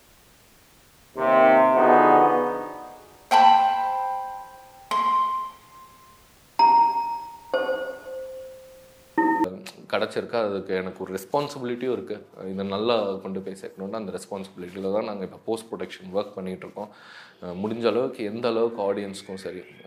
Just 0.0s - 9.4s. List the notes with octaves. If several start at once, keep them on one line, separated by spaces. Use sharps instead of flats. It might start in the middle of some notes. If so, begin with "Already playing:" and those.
D#2 C3
D3 F3 B3 D#4 F#4 G#4
C5 G5 A5 B5
C6
A#5
C5
E4